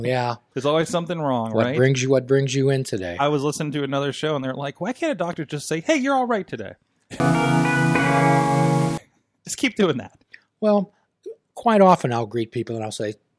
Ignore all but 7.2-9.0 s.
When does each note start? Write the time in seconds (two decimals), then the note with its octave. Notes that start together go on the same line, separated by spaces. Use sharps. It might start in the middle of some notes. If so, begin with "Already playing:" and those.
Already playing: C#3 E3 B3
7.35 A#4
7.65 B4
7.95 C#3 E3 A#3 C#4 B4